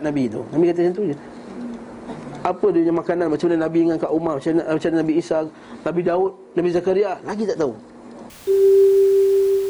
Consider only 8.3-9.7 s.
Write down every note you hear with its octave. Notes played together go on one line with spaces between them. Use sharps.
G4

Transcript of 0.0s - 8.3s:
Nabi tu. Nabi kata macam tu je. Apa dia punya makanan? Macam mana Nabi dengan Kak Umar? Macam mana, macam mana Nabi Isa Nabi Daud Nabi Zakaria? Lagi tak tahu.